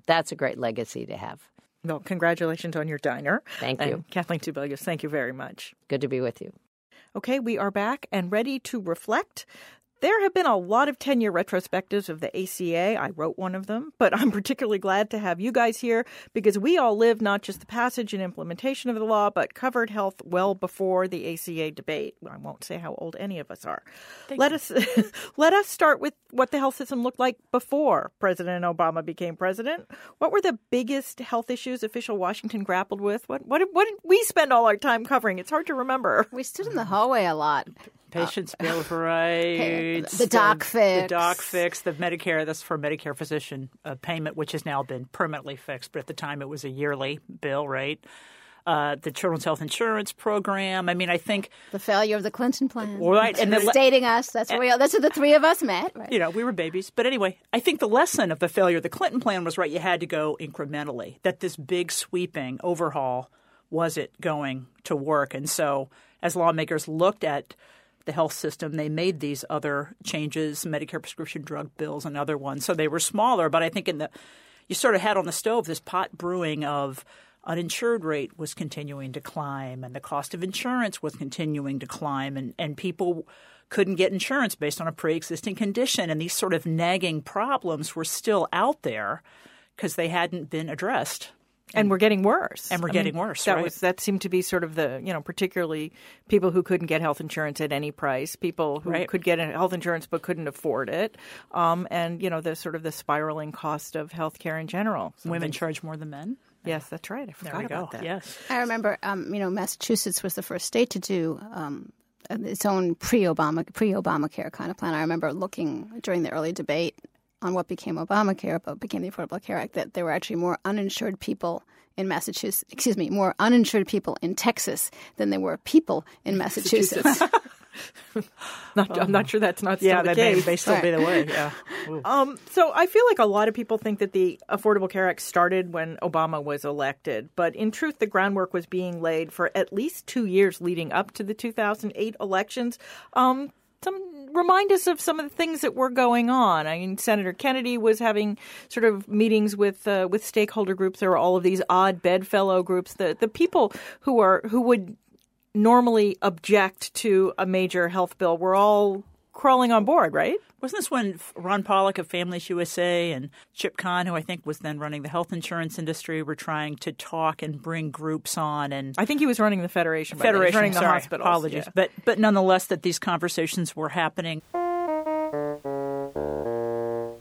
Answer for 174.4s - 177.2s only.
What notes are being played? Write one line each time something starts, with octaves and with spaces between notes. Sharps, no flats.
F4
D#4
D#4
D3
C#3
D2
A#2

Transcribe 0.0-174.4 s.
That's a great legacy to have. Well, congratulations on your diner. Thank you. And Kathleen Sebelius, thank you very much. Good to be with you. Okay, we are back and ready to reflect. There have been a lot of 10 year retrospectives of the ACA. I wrote one of them, but I'm particularly glad to have you guys here because we all lived not just the passage and implementation of the law, but covered health well before the ACA debate. I won't say how old any of us are. Thank let you. us let us start with what the health system looked like before President Obama became president. What were the biggest health issues official Washington grappled with? What what did, what did we spend all our time covering? It's hard to remember. We stood in the hallway a lot. Patients' bill of uh, rights, the doc the fix. The doc fix, the Medicare. That's for Medicare physician uh, payment, which has now been permanently fixed. But at the time, it was a yearly bill, right? Uh, the Children's Health Insurance Program. I mean, I think The failure of the Clinton plan. Right, and the dating us. That's where that's where the three of us met. Right. you know, we were babies. But anyway, I think the lesson of the failure of the Clinton plan was right. You had to go incrementally. That this big sweeping overhaul wasn't going to work. And so, as lawmakers looked at the health system, they made these other changes, Medicare prescription drug bills and other ones. So they were smaller, but I think in the you sort of had on the stove this pot brewing of uninsured rate was continuing to climb and the cost of insurance was continuing to climb and, and people couldn't get insurance based on a pre-existing condition and these sort of nagging problems were still out there because they hadn't been addressed and we're getting worse. And we're I getting mean, worse, That right. was that seemed to be sort of the you know particularly people who couldn't get health insurance at any price, people who Right. could get health insurance but couldn't afford it, um, and you know the sort of the spiraling cost of healthcare in general. women charge more than men Yes, that's right. I there forgot we go about that. yes I remember, um, you know, Massachusetts was the first state to do um, its own pre-Obama pre-Obamacare kind of plan. I remember looking during the early debate on what became Obamacare, but became the Affordable Care Act, that there were actually more uninsured people in Massachusetts. Excuse me, more uninsured people in Texas than there were people in Massachusetts. Not, I'm not sure that's not still yeah the that may, case. may still be the way yeah Um, so I feel like a lot of people think that the Affordable Care Act started when Obama was elected, but in truth, the groundwork was being laid for at least two years leading up to the 2008 elections. Um, some remind us of some of the things that were going on. I mean, Senator Kennedy was having sort of meetings with uh, with stakeholder groups. There were all of these odd bedfellow groups. The the people who are who would normally object to a major health bill were all crawling on board, right? Wasn't this when Ron Pollack of Families USA and Chip Kahn, who I think was then running the health insurance industry, were trying to talk and bring groups on and I think he was running the federation. by then. He was Federation, running the sorry, hospitals. apologies, yeah. but but nonetheless, that these conversations were happening.